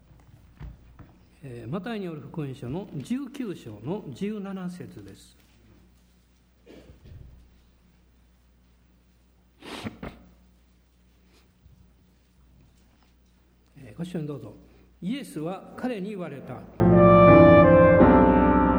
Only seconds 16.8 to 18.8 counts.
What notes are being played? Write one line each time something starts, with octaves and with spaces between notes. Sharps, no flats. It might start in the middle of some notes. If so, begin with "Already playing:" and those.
Already playing: B1 A2 F3
D5
G1 F2 E3
C5
B1 B2 G3 C4 D4